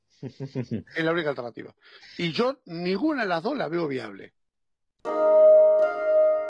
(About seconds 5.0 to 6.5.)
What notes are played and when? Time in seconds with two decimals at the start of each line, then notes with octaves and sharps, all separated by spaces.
5.05 A#3 D#4 G#4
5.79 D#5 F5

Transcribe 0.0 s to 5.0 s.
es la única alternativa. Y yo ninguna de las dos la veo viable.